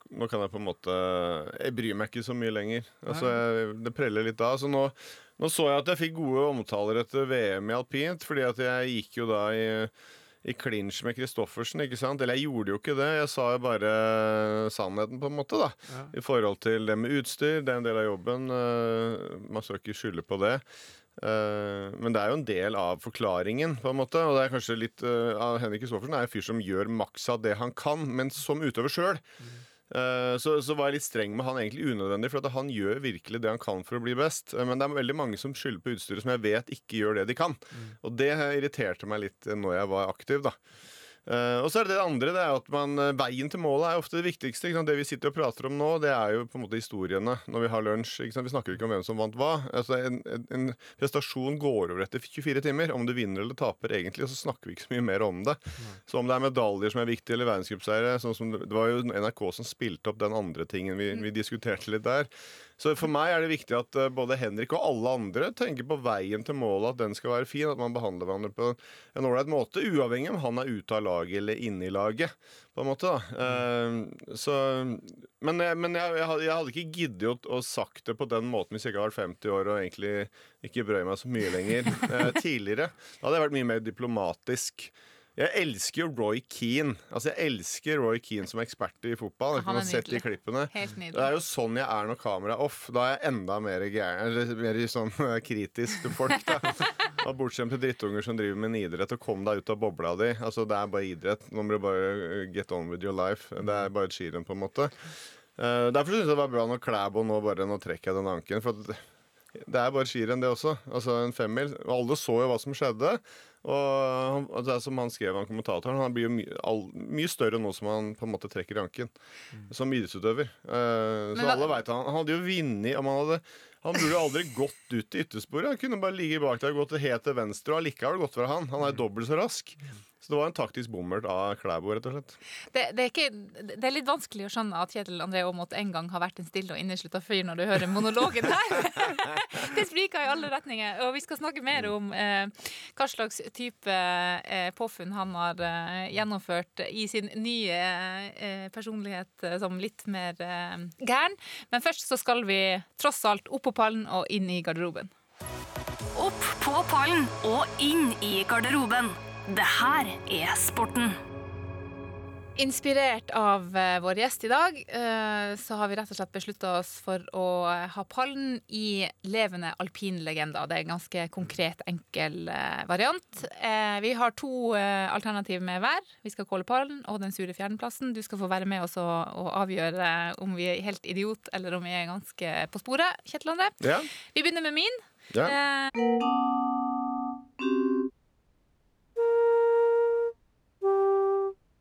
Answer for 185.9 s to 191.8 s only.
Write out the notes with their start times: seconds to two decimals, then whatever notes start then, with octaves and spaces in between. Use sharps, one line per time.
185.95 A#3 A#4 B4 F#5
186.20 B3 C#4 F#5 A5 D6 D#6
187.59 C4 C#4 F#4 G4
189.16 A#4
190.82 G4